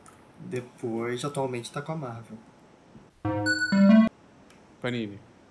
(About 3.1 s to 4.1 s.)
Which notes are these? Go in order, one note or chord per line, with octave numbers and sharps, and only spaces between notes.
G#2
F#6
F#6
G3
A3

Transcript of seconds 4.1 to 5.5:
Panini.